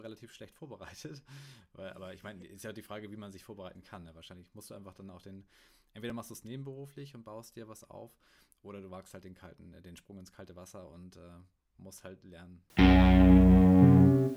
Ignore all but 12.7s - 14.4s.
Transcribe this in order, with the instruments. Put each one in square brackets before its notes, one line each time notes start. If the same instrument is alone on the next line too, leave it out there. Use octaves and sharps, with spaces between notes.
[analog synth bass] B1 [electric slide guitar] F#2 [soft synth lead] C#4
[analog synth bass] C3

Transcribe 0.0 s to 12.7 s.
du relativ schlecht vorbereitet. Weil, aber ich meine, ist ja die Frage, wie man sich vorbereiten kann. Ne? Wahrscheinlich musst du einfach dann auch den, entweder machst du es nebenberuflich und baust dir was auf, oder du wagst halt den kalten, äh, den Sprung ins kalte Wasser und äh, musst halt lernen